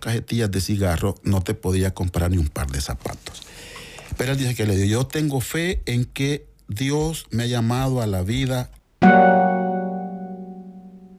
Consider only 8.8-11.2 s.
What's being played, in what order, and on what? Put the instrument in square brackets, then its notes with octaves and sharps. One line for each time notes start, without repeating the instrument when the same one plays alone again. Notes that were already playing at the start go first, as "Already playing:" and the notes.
[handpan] F#3 G3 A#3 F#4 F#5